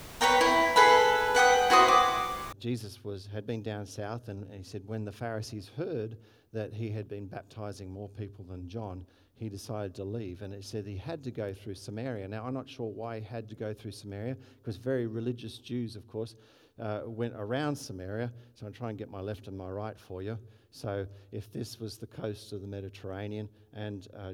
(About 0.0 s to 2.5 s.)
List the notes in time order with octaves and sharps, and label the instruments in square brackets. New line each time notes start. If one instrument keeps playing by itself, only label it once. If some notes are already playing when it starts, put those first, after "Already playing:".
[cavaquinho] B4 C#5 G5 A#5
E4
G#4 A4 B4 B5
B4 F#5 G5 D#6
E4 F#4 C5 D#6
D6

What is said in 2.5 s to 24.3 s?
Jesus was, had been down south, and he said, when the Pharisees heard that he had been baptizing more people than John, he decided to leave. And it said he had to go through Samaria. Now, I'm not sure why he had to go through Samaria, because very religious Jews, of course, uh, went around Samaria. So I'm trying to get my left and my right for you. So if this was the coast of the Mediterranean and uh,